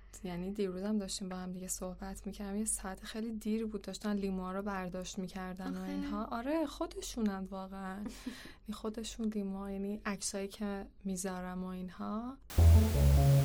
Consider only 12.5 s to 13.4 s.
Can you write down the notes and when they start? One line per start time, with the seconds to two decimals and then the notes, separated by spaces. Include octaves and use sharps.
12.58 E2
12.75 A3
12.94 C#2
13.17 C#3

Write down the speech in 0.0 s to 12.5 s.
یعنی دیروزم داشتیم با هم دیگه صحبت می‌کردم یه ساعت خیلی دیر بود داشتن لیموها رو برداشت می‌کردن و اینها. آره خودشونن واقعا. خودشون لیموها یعنی عکسایی که می‌ذارم و اینها.